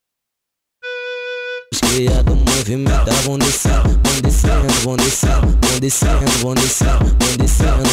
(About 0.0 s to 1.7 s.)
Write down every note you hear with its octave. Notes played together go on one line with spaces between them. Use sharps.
B4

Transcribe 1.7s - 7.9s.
Pois criado movimento, vão descendo, vão descendo, vão descendo, vão descendo, vão descendo, vão descendo.